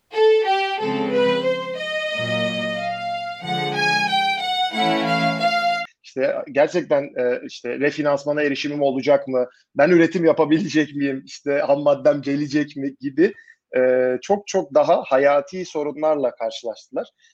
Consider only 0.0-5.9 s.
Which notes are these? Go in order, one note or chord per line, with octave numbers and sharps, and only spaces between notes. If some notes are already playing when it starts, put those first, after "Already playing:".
A4
G4
C#3 F3 G#3 C4 A4
B4
C5
D#5
A#2 F#3 A#3
F5
D3 F3 G#3 F#5
G#5
G5
F#5
E3 A3 C#4 E4 F#5
F5
F5